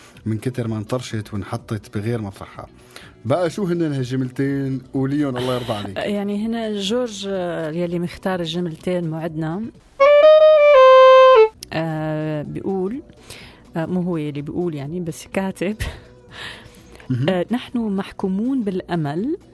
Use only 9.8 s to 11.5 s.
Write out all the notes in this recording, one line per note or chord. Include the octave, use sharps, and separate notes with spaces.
C#5
D5
D#5
D#5
D5
C5
A4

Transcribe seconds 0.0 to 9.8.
من كتر ما انطرشت وانحطت بغير مفرحها بقى شو هن هالجملتين؟ قوليهم الله يرضى عليك. يعني هنا جورج آه، يلي مختار الجملتين معدنا